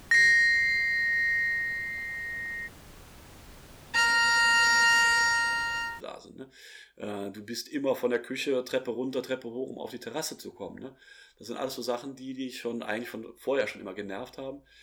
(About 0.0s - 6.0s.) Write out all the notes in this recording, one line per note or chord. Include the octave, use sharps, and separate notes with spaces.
A#6 C7
A#5 F6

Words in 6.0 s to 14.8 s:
da sind. Ne? Äh, du bist immer von der Küche Treppe runter, Treppe hoch, um auf die Terrasse zu kommen. Ne? Das sind alles so Sachen, die dich schon eigentlich von vorher schon immer genervt haben,